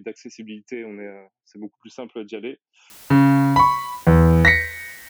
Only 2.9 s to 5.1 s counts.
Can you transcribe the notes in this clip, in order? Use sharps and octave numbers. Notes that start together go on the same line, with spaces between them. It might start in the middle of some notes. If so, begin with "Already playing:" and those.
C#3
B5 C#6
E2
A#6 B6 C#7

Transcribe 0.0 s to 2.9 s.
d'accessibilité, on est c'est beaucoup plus simple d'y aller.